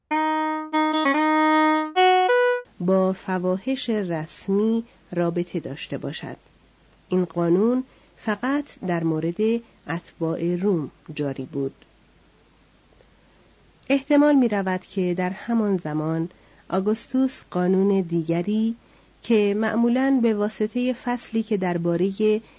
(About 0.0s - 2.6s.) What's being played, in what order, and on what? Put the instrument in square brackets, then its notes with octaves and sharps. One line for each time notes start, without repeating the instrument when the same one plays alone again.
[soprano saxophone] D#4
D#4
D#4
C#4
D#4
F#4
B4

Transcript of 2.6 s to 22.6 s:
با فواهش رسمی رابطه داشته باشد. این قانون فقط در مورد اتباع روم جاری بود. احتمال می رود که در همان زمان آگوستوس قانون دیگری که معمولا به واسطه فصلی که درباره